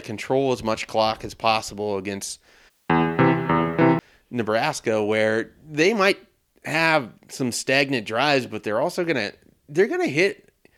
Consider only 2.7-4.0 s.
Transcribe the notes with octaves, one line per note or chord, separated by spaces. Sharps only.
E2
C3 E3
E2
C3 E3